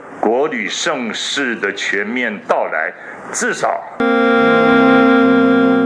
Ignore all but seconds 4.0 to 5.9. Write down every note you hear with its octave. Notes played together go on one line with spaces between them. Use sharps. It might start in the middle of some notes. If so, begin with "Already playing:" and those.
Already playing: A#3 C4
G#2 E3 G#3
B2 F#3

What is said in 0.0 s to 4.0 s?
国旅盛世的全面到来，至少